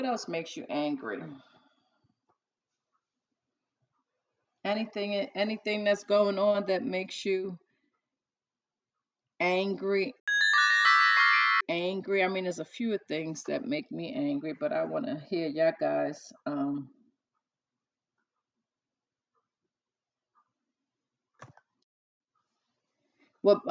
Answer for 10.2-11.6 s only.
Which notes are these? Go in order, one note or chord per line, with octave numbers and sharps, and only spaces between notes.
G#6
A6
D6 F#6 A#6
A#6
C#6 E6 G6 B6
B6
C#6 F6 C7
D7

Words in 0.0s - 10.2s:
else makes you angry? Anything anything that's going on that makes you angry,